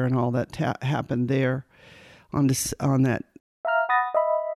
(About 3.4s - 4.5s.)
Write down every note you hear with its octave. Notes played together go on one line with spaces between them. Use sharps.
E5 F5 A#5 F6
F#5 B5 D#6 A6 A#6
D#5 E5 B5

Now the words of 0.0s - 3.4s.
and all that ta- happened there on this, on that